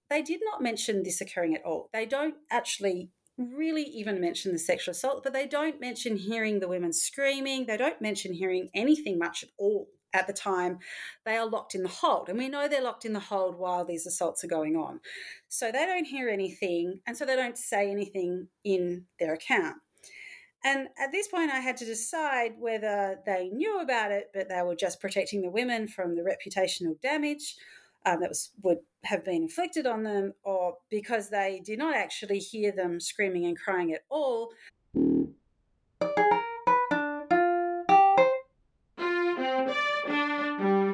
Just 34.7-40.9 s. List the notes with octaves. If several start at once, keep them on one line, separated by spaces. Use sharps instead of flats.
D#1
D5
G#4
A#4
B4
D4
F4
G4
C5
F4
C4
D5
D4
G3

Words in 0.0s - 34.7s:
they did not mention this occurring at all. They don't actually really even mention the sexual assault, but they don't mention hearing the women screaming. They don't mention hearing anything much at all at the time. They are locked in the hold, and we know they're locked in the hold while these assaults are going on. So they don't hear anything, and so they don't say anything in their account. And at this point, I had to decide whether they knew about it, but they were just protecting the women from the reputational damage, um, that was would have been inflicted on them, or because they did not actually hear them screaming and crying at all,